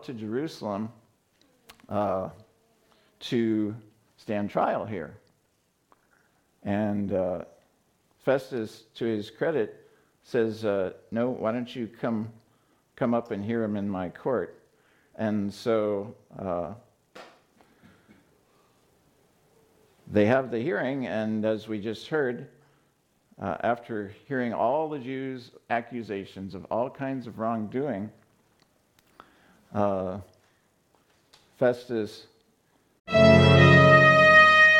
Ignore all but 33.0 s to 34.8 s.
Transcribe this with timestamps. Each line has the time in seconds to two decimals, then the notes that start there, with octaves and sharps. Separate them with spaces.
33.10 F#2 C#3 F3 A3 E5
33.60 D#5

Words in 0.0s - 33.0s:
to Jerusalem uh, to stand trial here. And uh, Festus, to his credit, says, uh, No, why don't you come, come up and hear him in my court? And so uh, they have the hearing, and as we just heard, uh, after hearing all the Jews' accusations of all kinds of wrongdoing, uh, Festus